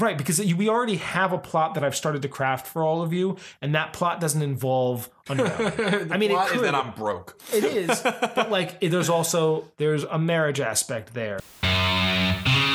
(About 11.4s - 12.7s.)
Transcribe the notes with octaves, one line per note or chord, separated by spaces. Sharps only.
F#2
C3
C#3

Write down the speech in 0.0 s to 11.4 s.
right because we already have a plot that I've started to craft for all of you, and that plot doesn't involve Undermountain. I mean, it Plot is that I'm broke. It is, but like it- there's also there's a marriage aspect there.